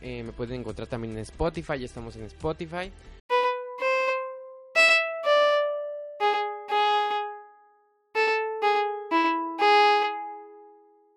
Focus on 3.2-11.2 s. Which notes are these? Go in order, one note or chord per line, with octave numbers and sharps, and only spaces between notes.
B4
C5
E5
D5
G#4
G#4
A4
G#4
E4
G#4